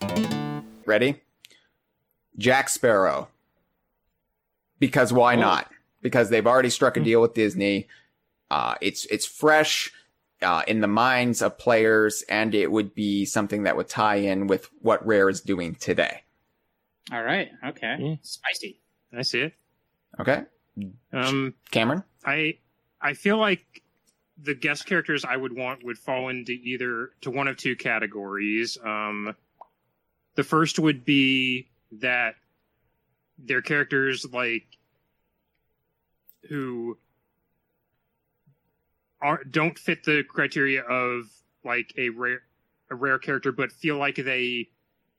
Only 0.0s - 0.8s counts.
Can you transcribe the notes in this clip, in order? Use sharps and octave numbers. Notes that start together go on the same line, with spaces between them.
G2
F2
A3
E3
D3